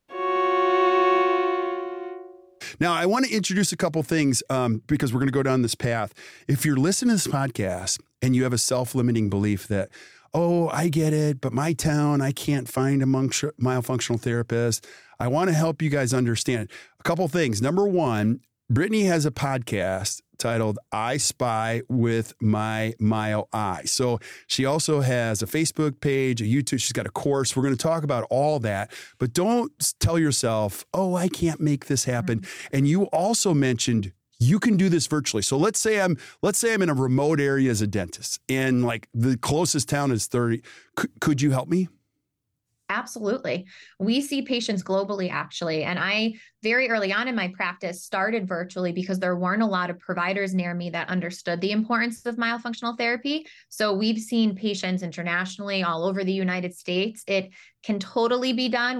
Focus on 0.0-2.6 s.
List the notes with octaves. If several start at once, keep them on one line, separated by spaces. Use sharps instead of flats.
F4 F#4 C#5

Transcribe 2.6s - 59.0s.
Now I want to introduce a couple things um, because we're going to go down this path. If you're listening to this podcast and you have a self-limiting belief that, oh, I get it, but my town I can't find a myofunctional therapist. I want to help you guys understand a couple things. Number one, Brittny has a podcast titled I Spy with My Myo Eye. So she also has a Facebook page, a YouTube, she's got a course. We're going to talk about all that, but don't tell yourself, oh, I can't make this happen. Mm-hmm. And you also mentioned you can do this virtually. So let's say I'm let's say I'm in a remote area as a dentist and like the closest town is 30. C- could you help me? Absolutely. We see patients globally, actually. And I, very early on in my practice, started virtually because there weren't a lot of providers near me that understood the importance of myofunctional therapy. So we've seen patients internationally all over the United States. It can totally be done.